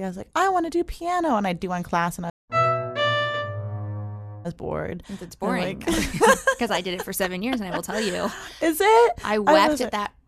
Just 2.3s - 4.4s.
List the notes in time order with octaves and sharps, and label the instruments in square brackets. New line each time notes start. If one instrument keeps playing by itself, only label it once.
[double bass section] B2 [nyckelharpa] E5
[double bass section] A#2 [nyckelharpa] D5
[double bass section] G#2